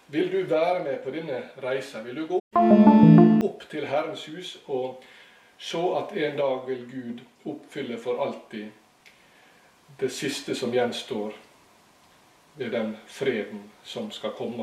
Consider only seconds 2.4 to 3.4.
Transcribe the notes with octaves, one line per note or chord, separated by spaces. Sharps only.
A3 F4
G#3
D4
E3
F4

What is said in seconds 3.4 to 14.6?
opp til Herrens hus og se at en dag vil Gud oppfylle for alltid det siste som gjenstår, ved den freden som skal komme